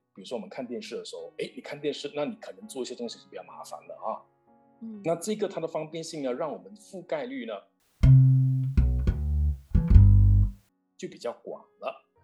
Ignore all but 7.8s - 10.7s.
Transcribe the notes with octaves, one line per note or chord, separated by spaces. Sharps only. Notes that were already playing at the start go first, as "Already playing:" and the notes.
C3
B1
D2
E3 F3
G1 G2